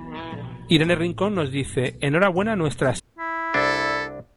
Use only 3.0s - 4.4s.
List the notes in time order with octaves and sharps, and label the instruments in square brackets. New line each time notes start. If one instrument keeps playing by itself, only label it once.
[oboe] E4
[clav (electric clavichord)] C2 D4 [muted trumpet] A4